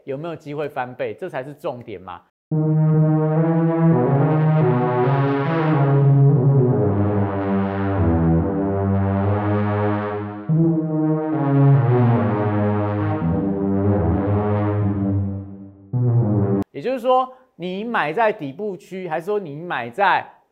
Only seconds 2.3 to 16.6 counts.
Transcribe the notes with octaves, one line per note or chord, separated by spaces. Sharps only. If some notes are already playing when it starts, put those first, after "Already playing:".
D#3
D#3
E3
B2
C#3
D#3
B2
C#3
E3
D#3
C#3
C#3
C#3
C#3
D#3
B2
C#3
B2
G#2
G2
G#2
G2
E2
G2
G#2
D#3
E3
D#3
C#3
A#2
B2
A#2
G#2
D#3
E2
G2
G2
G#2
E2
G2
G#2
G2
G2
B2
A#2
G#2
G2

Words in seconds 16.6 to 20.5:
也就是说，你买在底部区，还是说你买在